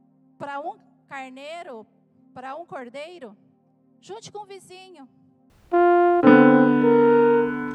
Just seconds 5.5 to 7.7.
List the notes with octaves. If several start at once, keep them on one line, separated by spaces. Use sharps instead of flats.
F4
D3 B3 C4
A#4